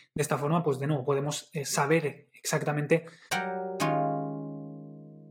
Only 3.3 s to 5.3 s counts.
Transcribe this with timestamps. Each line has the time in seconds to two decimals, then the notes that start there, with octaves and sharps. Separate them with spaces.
3.31 F#3 G3 A#4 F#5 G5 A#5
3.80 D#3 G#3 C#4 F4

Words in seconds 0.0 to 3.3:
esta forma, pues de nuevo, podemos eh, saber exactamente